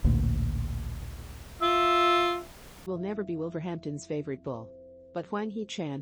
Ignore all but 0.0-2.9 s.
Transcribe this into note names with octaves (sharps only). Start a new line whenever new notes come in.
A1 D2 A#2
F4 E5